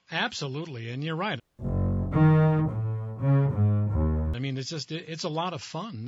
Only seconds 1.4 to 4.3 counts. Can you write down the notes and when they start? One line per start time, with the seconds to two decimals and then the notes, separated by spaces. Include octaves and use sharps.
1.63 F#1
2.14 D#3
2.70 A2
3.22 C#3
3.52 G#2
3.90 D#2